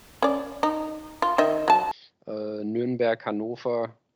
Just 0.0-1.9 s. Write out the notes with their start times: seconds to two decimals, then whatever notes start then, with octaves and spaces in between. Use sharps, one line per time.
0.22 C#4 D5
0.63 D#4
1.22 F4
1.38 D#3 D#5 E5
1.68 F#3 A5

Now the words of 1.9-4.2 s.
äh, Nürnberg, Hannover,